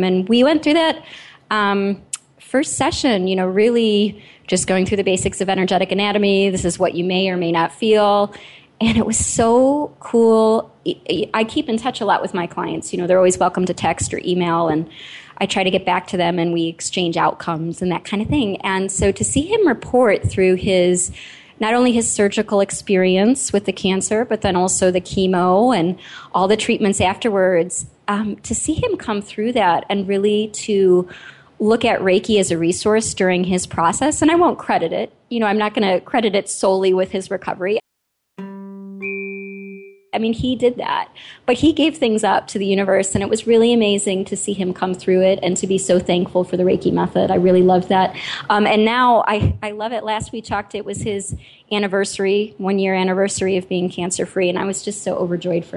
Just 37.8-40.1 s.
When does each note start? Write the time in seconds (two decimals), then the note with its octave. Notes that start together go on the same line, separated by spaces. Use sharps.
38.38 G3
39.01 G4 D7 D#7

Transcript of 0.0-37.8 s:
And we went through that. Um, first session, you know, really just going through the basics of energetic anatomy. This is what you may or may not feel. And it was so cool. I keep in touch a lot with my clients. You know, they're always welcome to text or email, and I try to get back to them and we exchange outcomes and that kind of thing. And so to see him report through his not only his surgical experience with the cancer, but then also the chemo and all the treatments afterwards, um, to see him come through that and really to look at Reiki as a resource during his process, and I won't credit it. You know, I'm not going to credit it solely with his recovery.